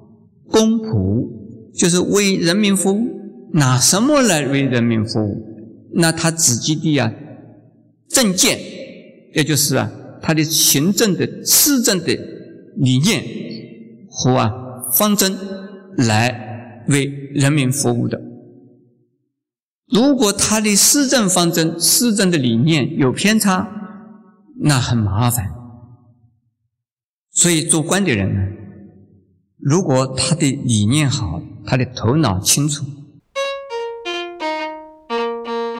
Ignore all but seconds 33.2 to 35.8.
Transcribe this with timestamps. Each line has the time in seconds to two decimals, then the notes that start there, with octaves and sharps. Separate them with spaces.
33.36 C#5
33.70 A#4
34.05 F4
34.40 D#4
35.09 A#3
35.45 A#3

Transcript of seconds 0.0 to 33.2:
公仆，就是为人民服务。拿什么来为人民服务？那他自己的啊政见，也就是啊他的行政的施政的理念和啊方针来为人民服务的。如果他的施政方针、施政的理念有偏差，那很麻烦。所以做官的人呢，如果他的理念好，他的头脑清楚。